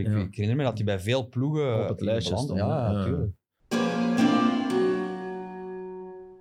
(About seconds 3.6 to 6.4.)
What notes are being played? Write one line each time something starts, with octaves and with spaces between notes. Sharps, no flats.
F3 A#3 C#4 G#4 B4 C5
A#3 C4 D4 E4 F4
F#3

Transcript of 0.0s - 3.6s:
Ik, Ja. ik herinner me dat hij bij veel ploegen Op het in lijstje stond, Ja, natuurlijk.